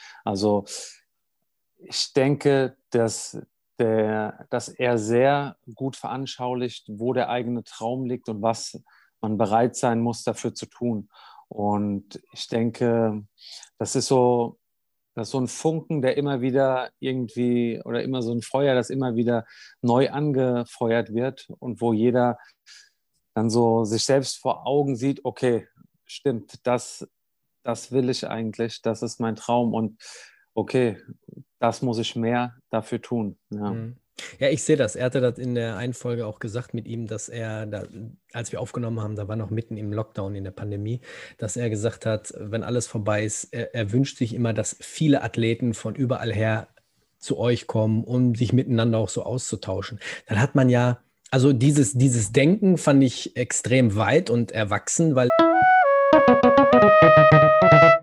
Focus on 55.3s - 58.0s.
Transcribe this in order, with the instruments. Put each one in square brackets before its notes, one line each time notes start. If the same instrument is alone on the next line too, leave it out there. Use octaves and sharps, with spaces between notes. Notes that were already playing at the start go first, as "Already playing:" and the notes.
Already playing: [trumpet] E5
[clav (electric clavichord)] E4
[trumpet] F#5
C#5
[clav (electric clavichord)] D#4 [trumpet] C#5
[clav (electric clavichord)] B3
[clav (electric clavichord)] B3 [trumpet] C#5
[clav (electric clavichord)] C#4
[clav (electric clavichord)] B3 [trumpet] D#5
[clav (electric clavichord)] G#3
E3
D#3
[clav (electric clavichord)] D#3 [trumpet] D#5
[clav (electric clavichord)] D#3
[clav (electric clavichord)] F#3 [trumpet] E5
[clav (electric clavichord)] D#3
E3